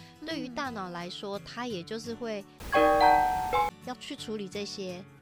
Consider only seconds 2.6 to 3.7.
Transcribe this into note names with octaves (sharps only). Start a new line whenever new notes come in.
D#4 A#4 D5 G5 C#6 G#6
F#5 A5 A#5 G6
B4 G#5 C6